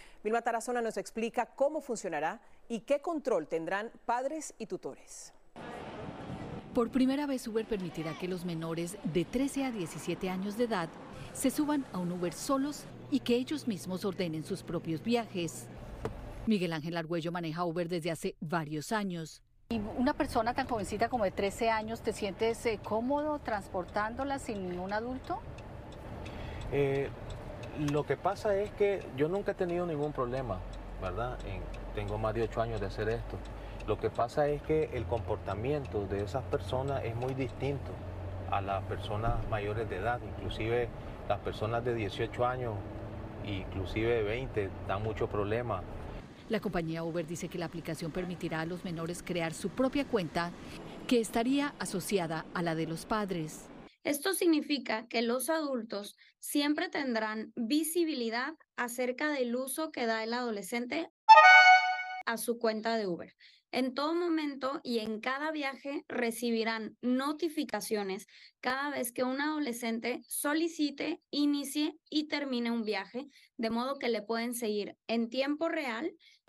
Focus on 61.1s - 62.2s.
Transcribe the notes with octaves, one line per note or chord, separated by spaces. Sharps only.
A5
D#5
F#5